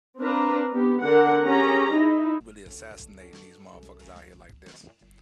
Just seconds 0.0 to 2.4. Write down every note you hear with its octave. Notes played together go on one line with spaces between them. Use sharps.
C4 D4 B4 F5 A#5
B3 G4
D3 D4 A#4 F#5
C#4 G4 G#4 A#5
D#4 E4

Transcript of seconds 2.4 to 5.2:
really assassinating these motherfuckers out here like this.